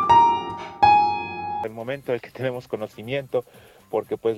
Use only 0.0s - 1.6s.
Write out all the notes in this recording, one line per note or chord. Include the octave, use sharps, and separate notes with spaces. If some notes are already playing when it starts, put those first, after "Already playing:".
Already playing: D6
A#5
G#5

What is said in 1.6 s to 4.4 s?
el momento el que tenemos conocimiento, porque pues